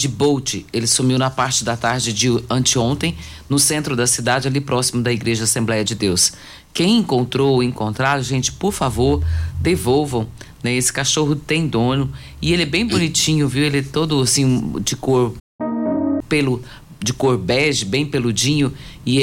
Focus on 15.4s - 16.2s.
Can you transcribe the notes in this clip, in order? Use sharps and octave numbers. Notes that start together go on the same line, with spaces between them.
A#3 D#4
F#2 D#4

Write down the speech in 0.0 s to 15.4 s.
de Bolt. Ele sumiu na parte da tarde de anteontem no centro da cidade, ali próximo da Igreja Assembleia de Deus. Quem encontrou ou encontrar, gente, por favor, devolvam. Né? Esse cachorro tem dono e ele é bem bonitinho, viu? Ele é todo assim de cor